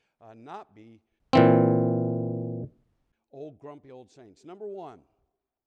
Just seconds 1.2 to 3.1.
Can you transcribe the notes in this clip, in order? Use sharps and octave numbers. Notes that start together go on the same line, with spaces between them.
A#2 E3 C4